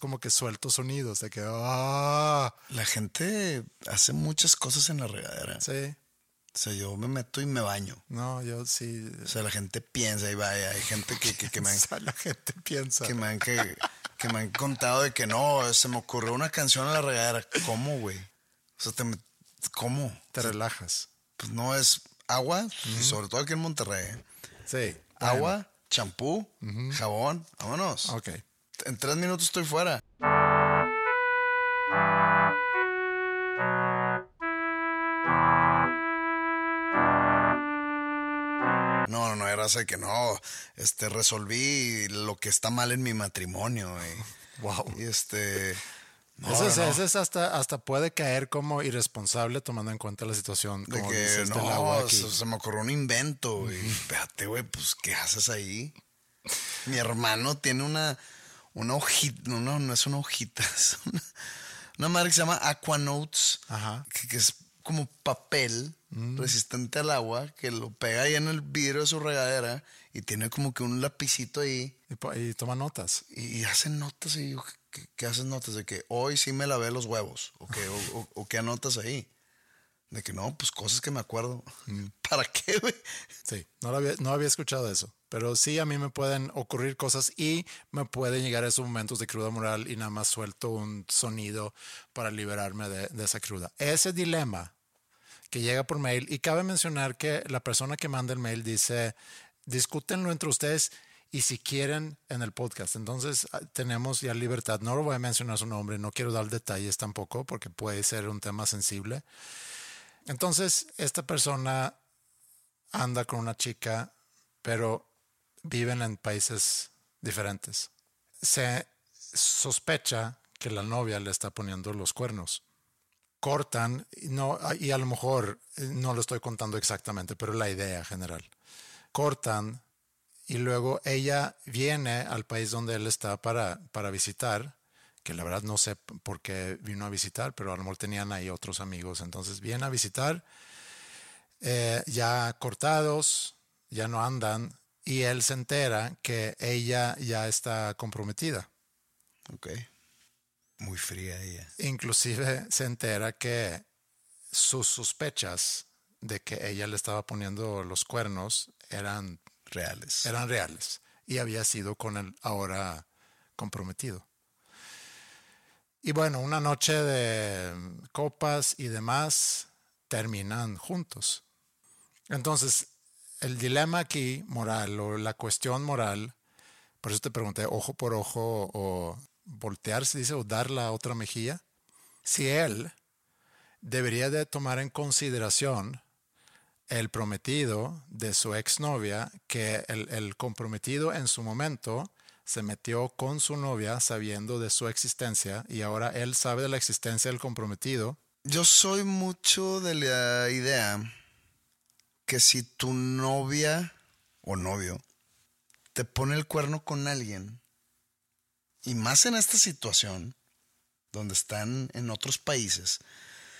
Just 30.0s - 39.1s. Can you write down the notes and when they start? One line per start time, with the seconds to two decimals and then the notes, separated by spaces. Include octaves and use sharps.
30.22 E2 D3 G3 A4
31.05 B4
31.89 G2 E3 G3
32.73 F#4
33.57 B2 F#3
34.41 E4
35.25 E2 C3 E3
36.93 E2 B2 G3 D4
38.60 B2 F#3 C4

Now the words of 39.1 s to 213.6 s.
No, no, no, era así que no. Este, resolví lo que está mal en mi matrimonio. Y, Wow. y este. no, ese, es, no, ese es hasta, hasta puede caer como irresponsable tomando en cuenta la situación. De Como que dices, no, agua aquí. se, se me ocurrió un invento. güey. Espérate, güey, pues, ¿qué haces ahí? Mi hermano tiene una, una hojita. No, no, no es una hojita. Es una, una madre que se llama Aquanotes. Ajá. Que, que es como papel resistente al agua. Que lo pega ahí en el vidrio de su regadera. Y tiene como que un lapicito ahí. Y, toma notas. Y, y hacen notas. Y yo, ¿qué, qué haces notas? De que hoy sí me lavé los huevos. O, que, o, o- o qué anotas ahí. De que no, pues cosas que me acuerdo. ¿Para qué, güey? Sí, no, lo había, no había escuchado eso. Pero sí, a mí me pueden ocurrir cosas y me pueden llegar a esos momentos de cruda moral y nada más suelto un sonido para liberarme de, de esa cruda. Ese dilema que llega por mail, y cabe mencionar que la persona que manda el mail dice, discútenlo entre ustedes y si quieren en el podcast. Entonces ah, tenemos ya libertad. No lo voy a mencionar su nombre, no quiero dar detalles tampoco porque puede ser un tema sensible. Entonces, esta persona anda con una chica, pero viven en países diferentes. Se sospecha que la novia le está poniendo los cuernos. Cortan, no, y a lo mejor eh, no lo estoy contando exactamente, pero la idea general. Cortan y luego ella viene al país donde él está para, para visitar, que la verdad no sé por qué vino a visitar, pero a lo mejor tenían ahí otros amigos. Entonces viene a visitar, eh, ya cortados, ya no andan, y él se entera que ella ya está comprometida. Ok. Muy fría ella. Inclusive se entera que sus sospechas de que ella le estaba poniendo los cuernos eran Reales. eran reales y había sido con el ahora comprometido. Y bueno, una noche de copas y demás terminan juntos. Entonces, el dilema aquí moral o la cuestión moral, por eso te pregunté ojo por ojo o voltear, se dice, o dar la otra mejilla. Si él debería de tomar en consideración el prometido de su exnovia, que el, el, comprometido en su momento se metió con su novia sabiendo de su existencia y ahora él sabe de la existencia del comprometido. Yo soy mucho de la idea que si tu novia o novio te pone el cuerno con alguien, y más en esta situación, donde están en otros países,